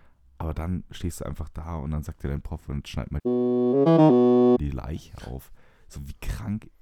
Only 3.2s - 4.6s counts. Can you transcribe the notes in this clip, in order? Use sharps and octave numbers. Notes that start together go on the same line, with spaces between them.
B2
C#3
E3
D#3
B2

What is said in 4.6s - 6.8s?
die Leiche auf. So wie krank.